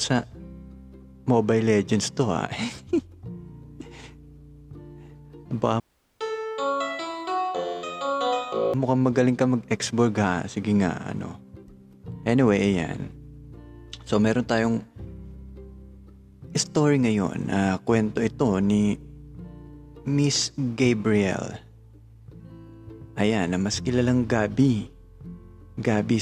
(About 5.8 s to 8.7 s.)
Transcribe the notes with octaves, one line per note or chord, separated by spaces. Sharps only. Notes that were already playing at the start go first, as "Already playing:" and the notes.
A4
C#4
E5
E4
F#4
F2
D#5
C#4
B3
D#5
A1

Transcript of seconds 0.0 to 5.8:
sa Mobile Legends to ha. Baka